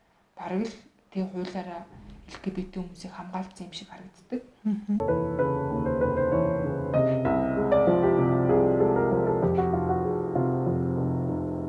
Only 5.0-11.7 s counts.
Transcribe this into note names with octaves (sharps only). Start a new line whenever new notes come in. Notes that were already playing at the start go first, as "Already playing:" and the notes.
Already playing: F1 D#2 A4 A#4 C#5
E3 B4
C#3 B4
D#2
C5
F1 B4
C5
E3 C#5
C#3
C3 D#5
C2 E5
G#3
D5
F3
G4
C3
C2 G#4
G#3 A4
A#4
F3 A#4
A4
F2 G4
F#4
F1 F4
F#4
F1 G#4
C3 F4
F2
F1
F1